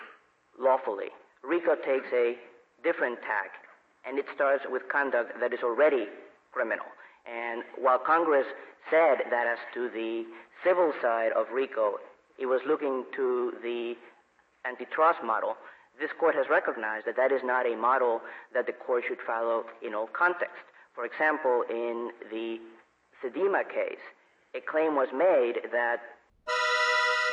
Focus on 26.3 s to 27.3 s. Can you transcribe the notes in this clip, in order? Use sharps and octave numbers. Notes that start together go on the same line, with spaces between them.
B4 D#5 B5 E6 F6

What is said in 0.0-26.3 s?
lawfully. RICO takes a different tack, and it starts with conduct that is already criminal. And while Congress said that as to the civil side of RICO, it was looking to the antitrust model, this court has recognized that that is not a model that the court should follow in all contexts. For example, in the Sedima case, a claim was made that